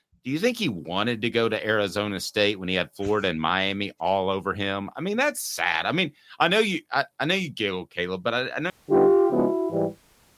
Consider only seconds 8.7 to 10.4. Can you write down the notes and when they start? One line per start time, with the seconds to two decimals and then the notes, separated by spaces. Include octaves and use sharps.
8.89 D3 G3 B3 D#4 F4 G4
9.30 C#3 F3 G#3 B3 D4 E4 F#4
9.70 G#2 E3 G3